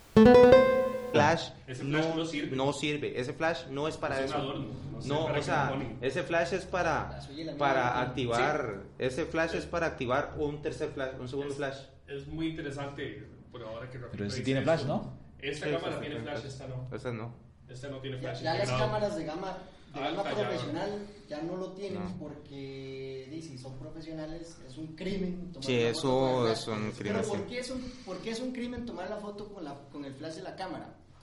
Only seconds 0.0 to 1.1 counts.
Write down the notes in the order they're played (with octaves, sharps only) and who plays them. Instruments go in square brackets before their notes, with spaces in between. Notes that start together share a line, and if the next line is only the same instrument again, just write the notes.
[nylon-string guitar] A3
B3
B4
B3
C5